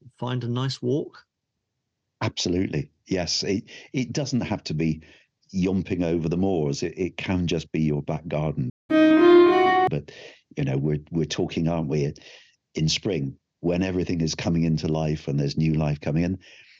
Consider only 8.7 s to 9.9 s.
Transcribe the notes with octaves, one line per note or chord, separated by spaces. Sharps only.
D#4
F4
F#4